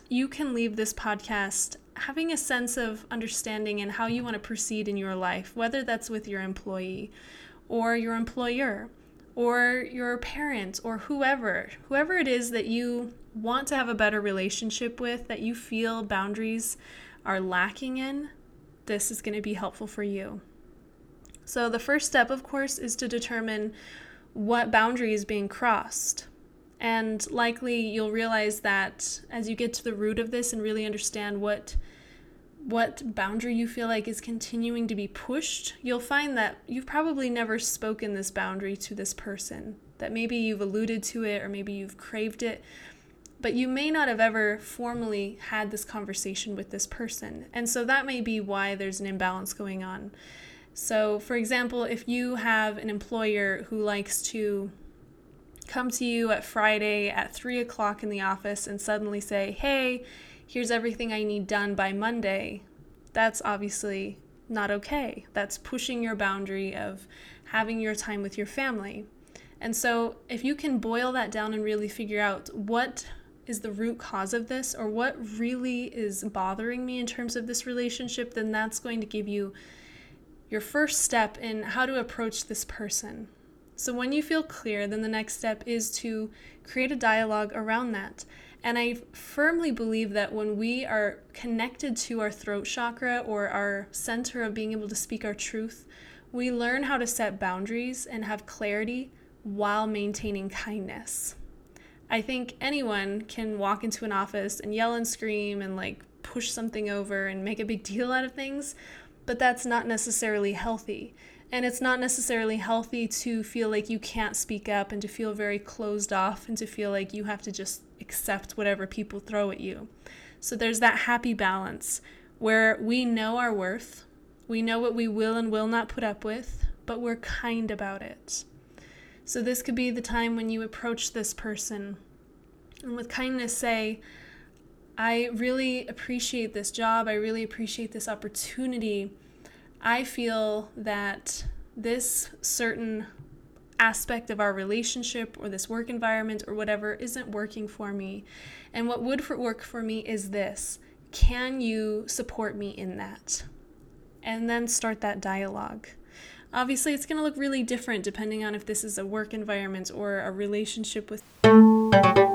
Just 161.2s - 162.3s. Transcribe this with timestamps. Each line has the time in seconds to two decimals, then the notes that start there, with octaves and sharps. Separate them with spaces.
161.44 A3
161.92 G3
162.03 F#3
162.16 G3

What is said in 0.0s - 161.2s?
you can leave this podcast having a sense of understanding and how you want to proceed in your life, whether that's with your employee or your employer or your parent or whoever, whoever it is that you want to have a better relationship with, that you feel boundaries are lacking in, this is going to be helpful for you. So, the first step, of course, is to determine what boundary is being crossed. And likely you'll realize that as you get to the root of this and really understand what what boundary you feel like is continuing to be pushed, you'll find that you've probably never spoken this boundary to this person. That maybe you've alluded to it or maybe you've craved it, but you may not have ever formally had this conversation with this person. And so that may be why there's an imbalance going on. So, for example, if you have an employer who likes to come to you at Friday at three o'clock in the office and suddenly say, hey, here's everything I need done by Monday, that's obviously not okay. That's pushing your boundary of having your time with your family. And so, if you can boil that down and really figure out what is the root cause of this or what really is bothering me in terms of this relationship, then that's going to give you your first step in how to approach this person. So, when you feel clear, then the next step is to create a dialogue around that. And I firmly believe that when we are connected to our throat chakra or our center of being able to speak our truth, we learn how to set boundaries and have clarity while maintaining kindness. I think anyone can walk into an office and yell and scream and like push something over and make a big deal out of things, but that's not necessarily healthy. And it's not necessarily healthy to feel like you can't speak up and to feel very closed off and to feel like you have to just accept whatever people throw at you. So there's that happy balance where we know our worth We know what we will and will not put up with, but we're kind about it. So, this could be the time when you approach this person and with kindness say, I really appreciate this job. I really appreciate this opportunity. I feel that this certain aspect of our relationship or this work environment or whatever isn't working for me. And what would for work for me is this Can you support me in that? And then start that dialogue. Obviously, it's going to look really different depending on if this is a work environment or a relationship with